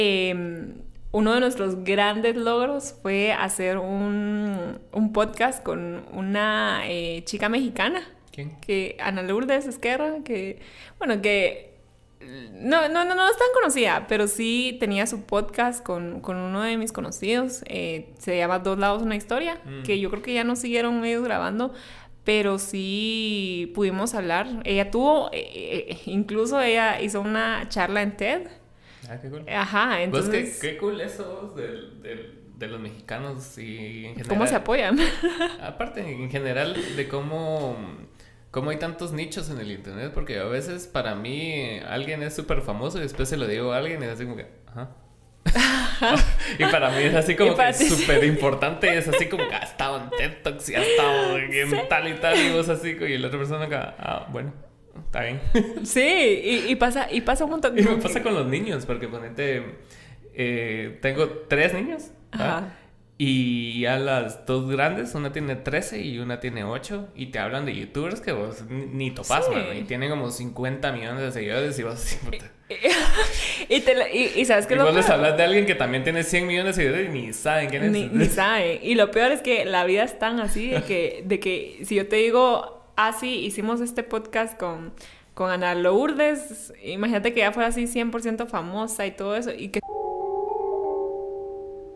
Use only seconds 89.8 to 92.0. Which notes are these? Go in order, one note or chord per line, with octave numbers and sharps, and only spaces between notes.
G5
F#4 G#4 A4 C#5 G#5
F#4 F#5
G4 G5
G#4 G#5
A4 A5
G4 G5
D#5
D#4 F#4 G4 A4 C#5 G5
E4 G4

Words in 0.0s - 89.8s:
Eh, uno de nuestros grandes logros fue hacer un, un podcast con una eh, chica mexicana ¿Quién? que Ana Lourdes Esquerra, que, bueno, que no, no, no, no es tan conocida, pero sí tenía su podcast con, con uno de mis conocidos, eh, se llama Dos Lados Una Historia, Mm. que yo creo que ya no siguieron ellos grabando, pero sí pudimos hablar. Ella tuvo, eh, eh, incluso ella hizo una charla en TED. Ah, qué cool. Ajá, entonces... Pues qué, qué cool eso de, de, de, los mexicanos y en general... ¿Cómo se apoyan? Aparte, en general, de cómo, cómo hay tantos nichos en el internet, porque a veces para mí alguien es súper famoso y después se lo digo a alguien y es así como que, ajá. y para mí es así como que súper importante. Es así como que ha estado en TED Talks y ha estado en tal y tal. Y vos así, y la otra persona acá, ah, bueno, está bien. sí, y, y, pasa, y pasa un montón. Y me pasa con los niños, porque ponete, eh, tengo tres niños. Ajá. Y a las dos grandes, una tiene 13 y una tiene 8, y te hablan de youtubers que vos ni topas, sí. y tienen como 50 millones de seguidores y vos así, puta. y, te, y, y, sabes que y lo vos les peor? hablas de alguien que también tiene 100 millones de seguidores y ni saben quién es. Ni, ni saben. Y lo peor es que la vida es tan así de que, de que si yo te digo, así hicimos este podcast con, con Ana Lourdes, imagínate que ya fuera así 100% famosa y todo eso, y que